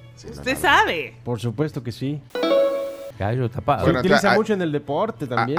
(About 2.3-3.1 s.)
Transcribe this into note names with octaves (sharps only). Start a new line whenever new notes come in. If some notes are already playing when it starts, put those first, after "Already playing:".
B4
E4
C#5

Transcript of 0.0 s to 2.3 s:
Usted sabe. Por supuesto que sí.